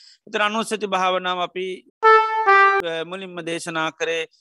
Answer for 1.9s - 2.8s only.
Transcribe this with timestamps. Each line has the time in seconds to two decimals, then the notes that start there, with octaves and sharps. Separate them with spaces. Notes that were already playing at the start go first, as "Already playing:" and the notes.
2.04 A4
2.47 G4